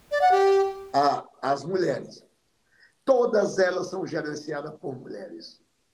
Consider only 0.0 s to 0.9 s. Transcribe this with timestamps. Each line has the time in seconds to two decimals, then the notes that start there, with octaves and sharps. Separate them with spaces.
0.11 D5
0.21 F#5
0.32 G4